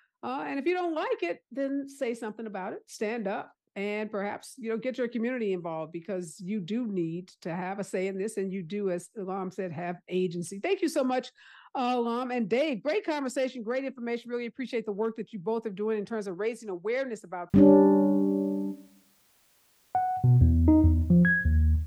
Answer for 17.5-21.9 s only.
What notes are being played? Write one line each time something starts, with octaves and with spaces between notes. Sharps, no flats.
G3 C#4 D4
F#5
B2
E2
D#4
E2
F3
G#6
D#2